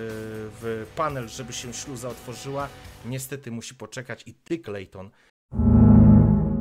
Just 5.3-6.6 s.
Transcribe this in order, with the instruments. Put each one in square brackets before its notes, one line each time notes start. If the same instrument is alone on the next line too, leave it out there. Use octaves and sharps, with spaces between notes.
[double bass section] A1 D#2 A2 G#3